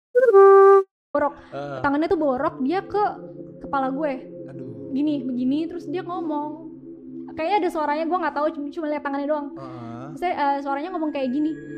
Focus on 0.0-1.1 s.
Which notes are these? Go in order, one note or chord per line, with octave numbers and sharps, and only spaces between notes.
B4
C5
A#4
G4